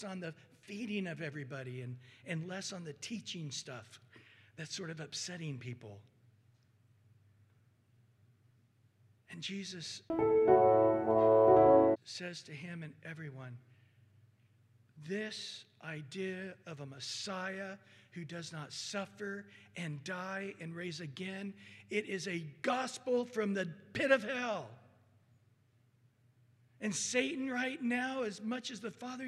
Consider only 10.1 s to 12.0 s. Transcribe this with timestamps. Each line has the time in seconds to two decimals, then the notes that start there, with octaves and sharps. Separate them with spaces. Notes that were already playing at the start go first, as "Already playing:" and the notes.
Already playing: E4
10.19 A4
10.47 A2 F#4
11.06 A2
11.48 F#4
11.56 E4
11.65 C#4